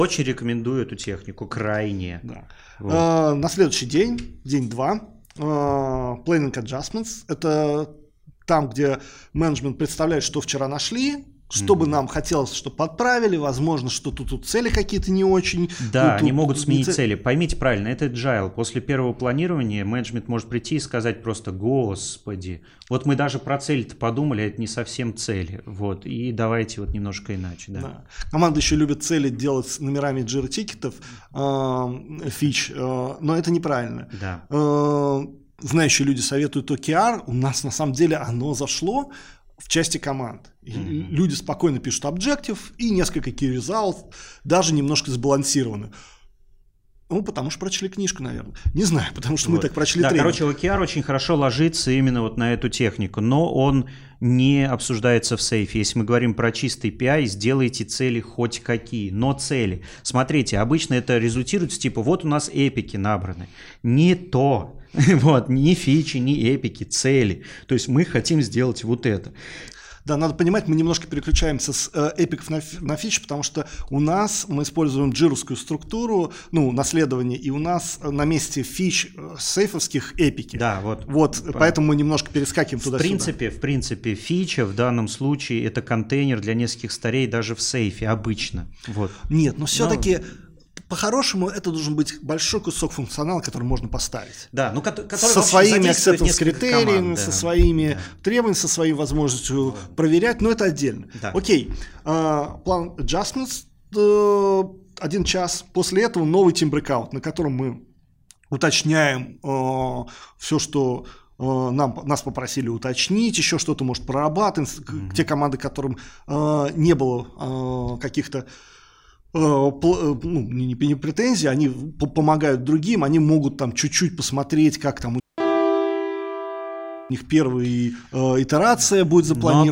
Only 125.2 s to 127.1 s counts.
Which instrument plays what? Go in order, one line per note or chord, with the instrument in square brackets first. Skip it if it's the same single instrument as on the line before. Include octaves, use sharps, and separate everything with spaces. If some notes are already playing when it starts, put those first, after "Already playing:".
[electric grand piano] E4 G4